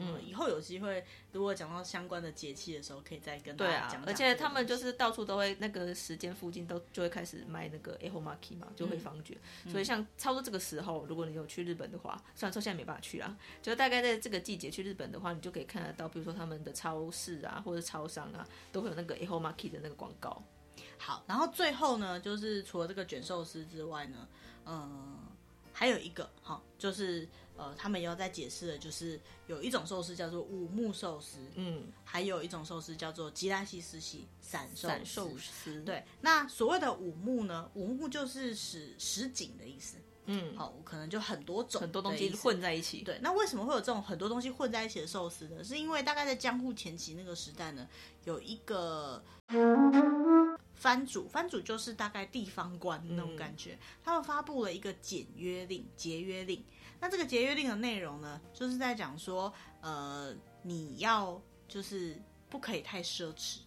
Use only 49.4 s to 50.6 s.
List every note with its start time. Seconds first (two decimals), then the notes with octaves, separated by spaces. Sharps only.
49.51 A#3
49.75 C#4
49.92 C#4
50.00 D4
50.24 E4